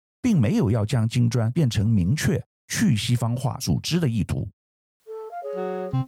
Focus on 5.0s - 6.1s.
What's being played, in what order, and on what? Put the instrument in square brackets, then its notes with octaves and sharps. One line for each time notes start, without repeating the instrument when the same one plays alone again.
[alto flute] A4
F5
[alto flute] G#4 [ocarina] C#5
[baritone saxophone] F#3
[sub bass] C3 [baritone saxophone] C4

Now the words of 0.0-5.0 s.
并没有要将金砖变成明确去西方化组织的意图。